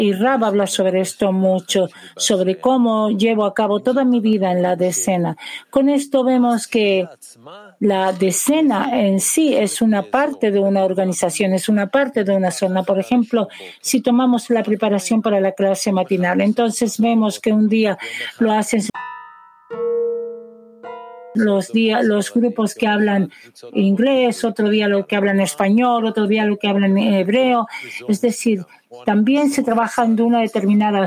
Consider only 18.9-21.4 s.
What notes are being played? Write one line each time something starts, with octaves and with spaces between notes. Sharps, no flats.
A#5 B5 D#6 E6 F#6 A6
A3 A#4
B4 F5 A#5 B5